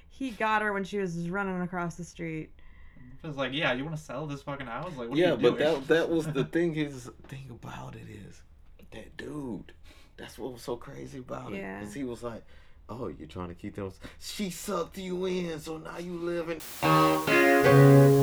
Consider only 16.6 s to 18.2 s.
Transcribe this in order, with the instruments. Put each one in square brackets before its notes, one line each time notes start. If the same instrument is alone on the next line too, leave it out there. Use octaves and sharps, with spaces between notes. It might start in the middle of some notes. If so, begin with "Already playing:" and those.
[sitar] D#2 D#3
[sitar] G#3 [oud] C#4 F4
[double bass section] C#3 [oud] B3 G4 C#5